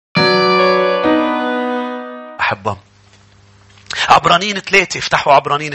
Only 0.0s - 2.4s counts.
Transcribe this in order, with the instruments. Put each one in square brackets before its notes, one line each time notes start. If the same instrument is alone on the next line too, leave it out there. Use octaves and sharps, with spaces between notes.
[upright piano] F#3 [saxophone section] D4 B4 [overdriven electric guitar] D5
[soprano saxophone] C#5
[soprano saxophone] B3 [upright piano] D#4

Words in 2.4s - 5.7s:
أحبة. عبرانيين ثلاثة افتحوا عبرانيين